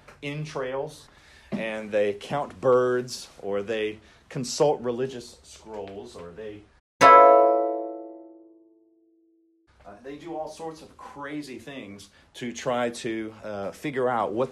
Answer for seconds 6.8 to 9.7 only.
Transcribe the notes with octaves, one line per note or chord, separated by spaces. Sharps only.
E4 F4 A4 B4 C#5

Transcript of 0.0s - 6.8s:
entrails and they count birds or they consult religious scrolls or they